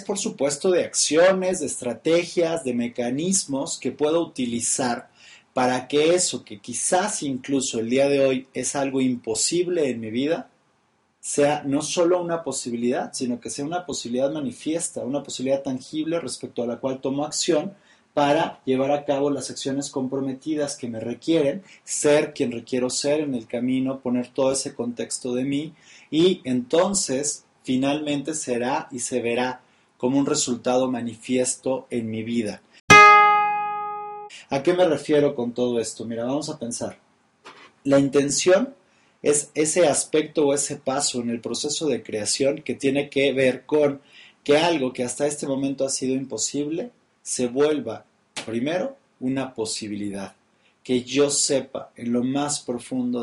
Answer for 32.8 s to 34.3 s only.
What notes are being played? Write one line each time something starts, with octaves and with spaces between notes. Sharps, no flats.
G#4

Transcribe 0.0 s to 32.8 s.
por supuesto, de acciones, de estrategias, de mecanismos que puedo utilizar para que eso que quizás incluso el día de hoy es algo imposible en mi vida, sea no solo una posibilidad, sino que sea una posibilidad manifiesta, una posibilidad tangible respecto a la cual tomo acción para llevar a cabo las acciones comprometidas que me requieren, ser quien requiero ser en el camino, poner todo ese contexto de mí y entonces finalmente será y se verá como un resultado manifiesto en mi vida.